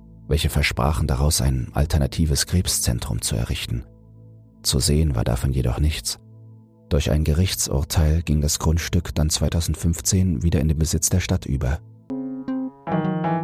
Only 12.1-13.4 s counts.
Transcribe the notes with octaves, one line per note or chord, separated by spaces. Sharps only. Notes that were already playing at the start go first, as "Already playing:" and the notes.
Already playing: C#3 C4
C4
E3
D#3 F#3
F#3
F3
E3